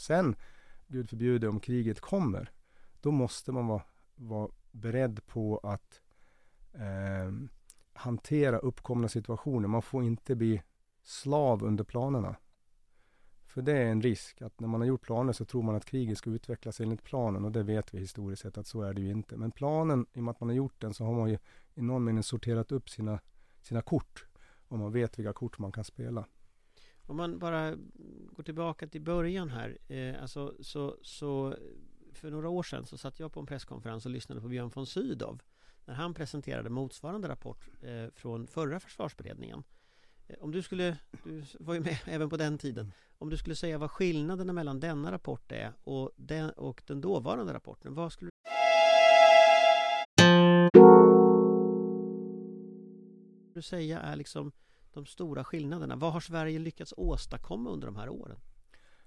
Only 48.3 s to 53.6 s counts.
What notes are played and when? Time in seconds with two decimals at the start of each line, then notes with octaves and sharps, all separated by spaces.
48.50 E5 F5 G#5
50.18 F3
50.74 F3 G#3 C4 F#4 A4 A#4